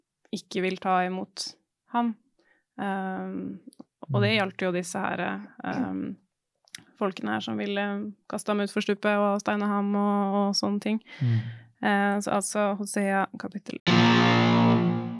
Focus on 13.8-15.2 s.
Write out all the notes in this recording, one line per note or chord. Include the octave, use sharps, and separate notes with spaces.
A#2 F3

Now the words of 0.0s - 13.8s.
ikke vil ta imot ham. og det mm. gjaldt jo disse her um, folkene her som ville kaste ham utfor stupet og steine ham og, og sånne ting. Mm. Eh, så altså Hosea kapittel